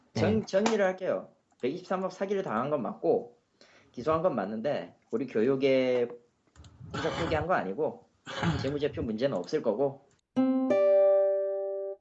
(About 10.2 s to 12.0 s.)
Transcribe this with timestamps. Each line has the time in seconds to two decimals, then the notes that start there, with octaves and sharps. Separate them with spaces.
10.36 C4
10.70 G4 D5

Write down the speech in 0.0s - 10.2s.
네. 정, 정리를 할게요. 123억 사기를 당한 건 맞고 기소한 건 맞는데 우리 교육에 부적 표기한 거 아니고 재무제표 문제는 없을 거고